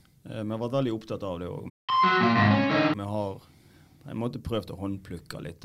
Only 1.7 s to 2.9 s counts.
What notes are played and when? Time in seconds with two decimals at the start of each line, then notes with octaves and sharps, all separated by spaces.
1.90 C6
2.03 F#3
2.20 A#2 F4
2.37 G#2 C3
2.51 C#4
2.70 D3 D#4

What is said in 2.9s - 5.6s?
Vi har på en måte prøvd å håndplukke litt.